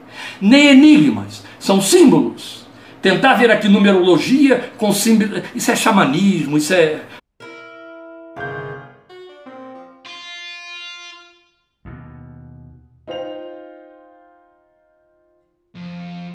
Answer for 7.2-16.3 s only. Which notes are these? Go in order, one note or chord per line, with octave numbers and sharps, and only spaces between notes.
E4 A#4
G1 C3 D#3 G#4 F5 G6
F#4
D4
A#2 C4
F3
F4
D#2 B2
D#4 F4 C5 G5 F7
F2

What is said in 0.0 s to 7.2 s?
Nem enigmas, são símbolos. Tentar ver aqui numerologia com símbolos, isso é xamanismo, isso é